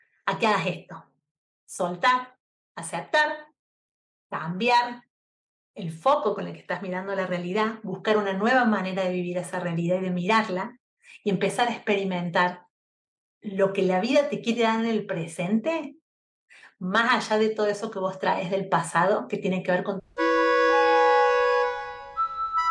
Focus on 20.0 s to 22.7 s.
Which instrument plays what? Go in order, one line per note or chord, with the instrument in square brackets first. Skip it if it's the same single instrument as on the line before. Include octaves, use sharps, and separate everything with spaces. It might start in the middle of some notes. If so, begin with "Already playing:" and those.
[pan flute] E4 [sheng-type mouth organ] B4 C#5
[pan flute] G#5
E6
[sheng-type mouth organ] B5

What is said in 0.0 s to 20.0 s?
a que hagas esto, soltar, aceptar, cambiar el foco con el que estás mirando la realidad, buscar una nueva manera de vivir esa realidad y de mirarla y empezar a experimentar lo que la vida te quiere dar en el presente, más allá de todo eso que vos traes del pasado, que tiene que ver con